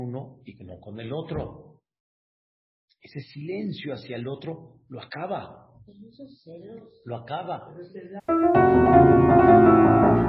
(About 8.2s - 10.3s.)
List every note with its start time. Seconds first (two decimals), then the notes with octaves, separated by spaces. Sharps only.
8.28 E4
8.42 F4
8.55 F1 F#4
8.74 E2
8.86 F#4
8.92 C#3 F4
9.10 F1
9.29 A1 F4
9.39 F#4
9.47 A2 F4
9.66 F3 E4
9.85 A1
10.03 A#1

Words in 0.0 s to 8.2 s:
uno y que no con el otro. Ese silencio hacia el otro lo acaba. Lo acaba.